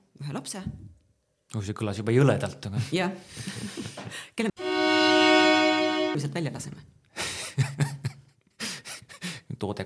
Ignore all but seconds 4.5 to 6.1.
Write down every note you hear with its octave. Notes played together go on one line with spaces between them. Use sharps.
D#4 F#4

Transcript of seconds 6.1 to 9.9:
me sealt välja laseme toode